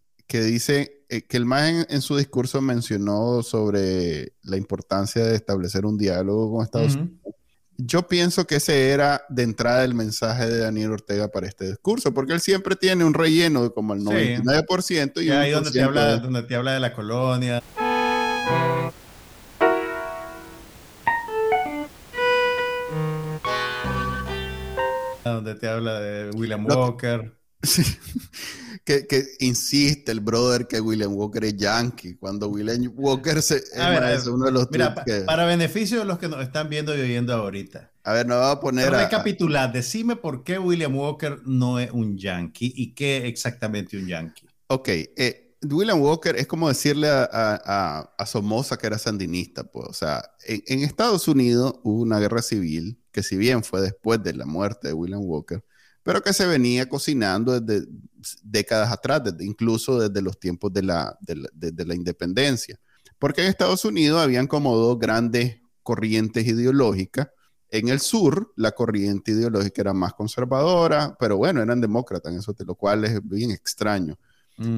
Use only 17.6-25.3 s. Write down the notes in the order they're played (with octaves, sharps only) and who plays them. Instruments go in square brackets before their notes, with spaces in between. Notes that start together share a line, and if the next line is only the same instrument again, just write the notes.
[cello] B3 [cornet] A4 [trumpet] G#5
[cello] C3 E3 [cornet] B4
[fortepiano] E4 F#4 A#4
[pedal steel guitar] A#5
A4
F#5
D4
[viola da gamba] B4
D#3
[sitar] B2 G#3 B3 [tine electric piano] C#6
[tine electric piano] C2 [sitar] B2
[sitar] A3 A#3 G4
[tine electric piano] C5 A#5